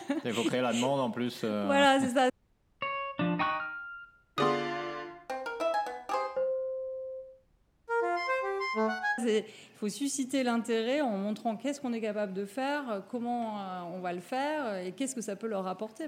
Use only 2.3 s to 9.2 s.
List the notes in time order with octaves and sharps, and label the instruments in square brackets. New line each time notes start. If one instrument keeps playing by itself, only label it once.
[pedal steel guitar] C#5
F3 D4
D#4 G5 C#6 F#6
F6
[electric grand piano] D3 D5 C6 [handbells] B3 G#4 D#6 [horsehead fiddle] F4
[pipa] C4
A#4
E4 E5
G#5
B3
G4 G#4 C5
[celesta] C5
[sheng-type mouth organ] A#4
F4
C6
C5
G4
C6
A3
F#5
G#5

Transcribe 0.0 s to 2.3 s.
il faut créer la demande en plus. Euh. Voilà, c'est ça.